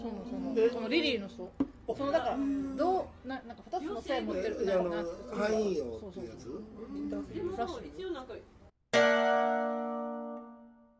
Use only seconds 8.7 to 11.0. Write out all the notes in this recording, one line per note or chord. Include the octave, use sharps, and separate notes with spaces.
A#3 D4 E5 F#5